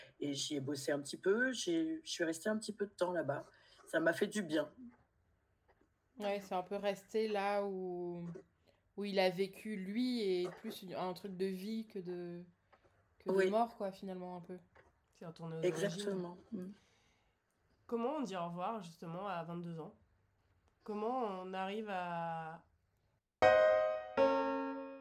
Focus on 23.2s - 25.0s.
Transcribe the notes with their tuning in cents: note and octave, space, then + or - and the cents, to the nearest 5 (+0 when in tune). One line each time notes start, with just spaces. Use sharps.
C5 +0 D#5 +0 F#5 +0
C#4 -35 A#4 -40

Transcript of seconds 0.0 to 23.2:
et j'y ai bossé un petit peu. J'ai, je suis restée un petit peu de temps là-bas. Ça m'a fait du bien. Ouais, c'est un peu resté là où où il a vécu lui et plus un truc de vie que de, que de mort, quoi, finalement, un peu. C'est retourné aux Exactement. Mm. Comment on dit au revoir, justement, à 22 ans? Comment on arrive à,